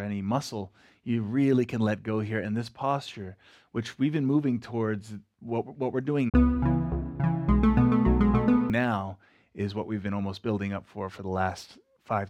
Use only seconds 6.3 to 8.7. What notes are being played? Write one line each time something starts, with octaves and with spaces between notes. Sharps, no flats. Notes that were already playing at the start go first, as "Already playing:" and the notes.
C#2 B3
C#3 E3
C#2
C#3 E3
B1 G#3
A3
B2 B3
A3
B1 F#3
G#3
B2 A3
B3